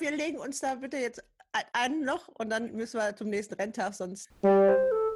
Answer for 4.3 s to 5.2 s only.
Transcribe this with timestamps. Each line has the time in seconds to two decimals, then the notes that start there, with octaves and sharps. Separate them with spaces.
4.44 G3 D5
4.69 C5
4.91 A4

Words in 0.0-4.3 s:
Wir legen uns da bitte jetzt an noch und dann müssen wir zum nächsten Renntag sonst.